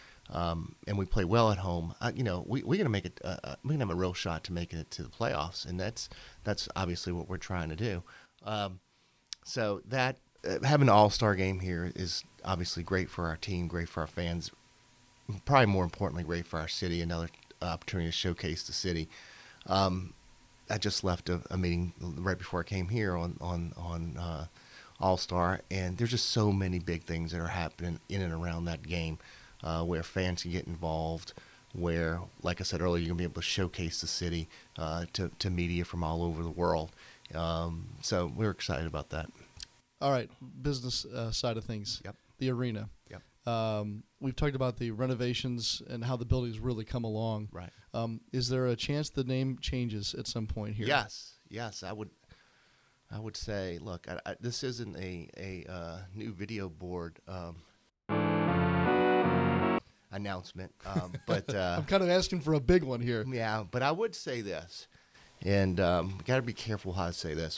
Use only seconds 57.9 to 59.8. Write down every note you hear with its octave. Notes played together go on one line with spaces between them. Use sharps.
G#2 E3 A3 D4
F2 C#3 F3 A3
F#3 B3 D4 F#4
F#2 C#3 F3 A#3
F#3 A#3 C#4 E4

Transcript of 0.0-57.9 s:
um, and we play well at home, uh, you know, we, we're going to make it. Uh, uh, we're to have a real shot to making it to the playoffs, and that's that's obviously what we're trying to do. Um, so that having an All Star game here is obviously great for our team, great for our fans. Probably more importantly, great for our city. Another opportunity to showcase the city. Um, I just left a, a, meeting right before I came here on on on uh, All Star, and there's just so many big things that are happening in and around that game uh, where fans can get involved, where, like I said earlier, you're going to be able to showcase the city uh, to, to media from all over the world. Um, so we're excited about that. All right, business uh, side of things. Yep. The arena. Um, we've talked about the renovations and how the building's really come along. Right. Um, is there a chance the name changes at some point here? Yes. Yes, I would. I would say, look, I, I, this isn't a a uh, new video board um,